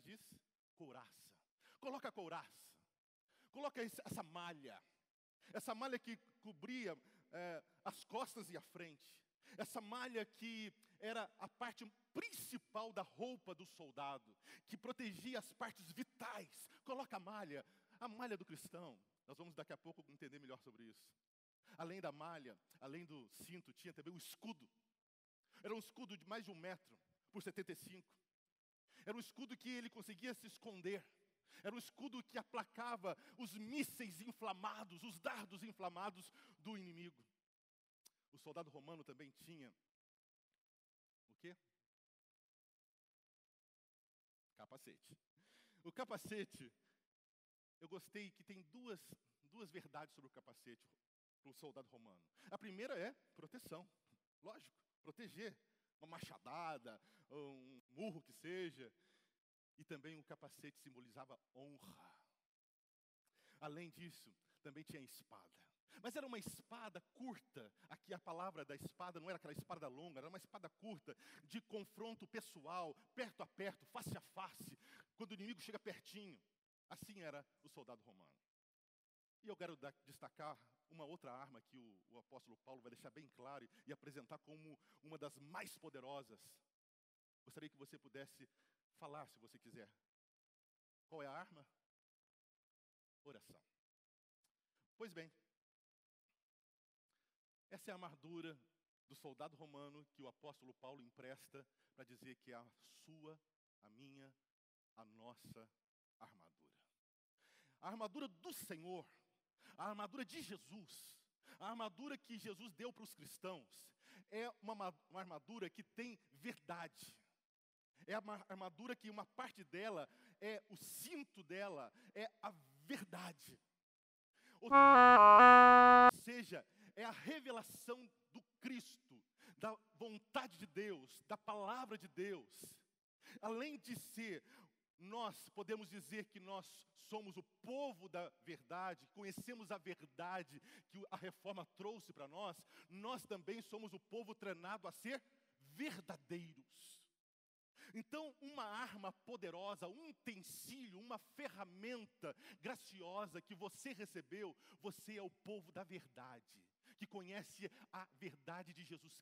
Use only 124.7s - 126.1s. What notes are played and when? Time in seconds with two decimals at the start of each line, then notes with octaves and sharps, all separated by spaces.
124.72 C#4
124.94 B3
125.17 G#3
125.39 B3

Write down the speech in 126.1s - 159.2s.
seja, é a revelação Cristo, da vontade de Deus, da palavra de Deus. Além de ser, nós podemos dizer que nós somos o povo da verdade, conhecemos a verdade que a reforma trouxe para nós, nós também somos o povo treinado a ser verdadeiros. Então, uma arma poderosa, um utensílio, uma ferramenta graciosa que você recebeu, você é o povo da verdade, que conhece a verdade de Jesus